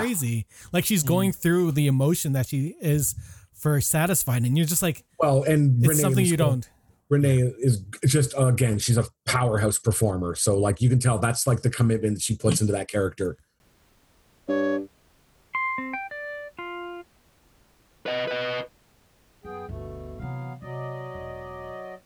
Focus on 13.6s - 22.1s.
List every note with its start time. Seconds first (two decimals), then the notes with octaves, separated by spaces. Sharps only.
14.48 G2 C#5
15.55 C6
15.78 C4
15.93 G5
16.11 D5
16.59 F4
18.06 B4 D#5
18.28 B4 D#5
19.44 F#2 B3 G#4 G5
19.69 G1 D2 B2 A3
20.19 C3 E3 F#3 B3 F5
20.62 C3 F#3 D5 D#5
21.14 E1